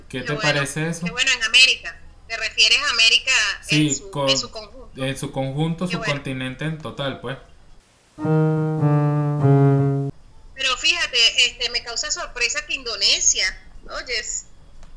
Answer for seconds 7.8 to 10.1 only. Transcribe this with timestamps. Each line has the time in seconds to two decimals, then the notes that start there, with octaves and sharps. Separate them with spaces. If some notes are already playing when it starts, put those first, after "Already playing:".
8.20 D#3
8.80 D3
9.40 C#3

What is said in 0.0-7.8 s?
¿Qué, te parece eso? Qué bueno en América. ¿Te refieres a América en, su, conjunto? En su conjunto, su continente en total, pues.